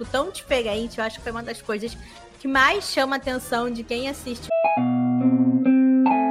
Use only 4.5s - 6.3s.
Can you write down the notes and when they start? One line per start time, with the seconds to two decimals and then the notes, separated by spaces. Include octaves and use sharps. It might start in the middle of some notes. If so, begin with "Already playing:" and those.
Already playing: E5
4.64 G#5
4.77 B2 F5
5.21 C4
5.66 C4
6.06 A5
6.10 A3 G#5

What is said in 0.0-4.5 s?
tão diferente, eu acho que foi uma das coisas que mais chama a atenção de quem assiste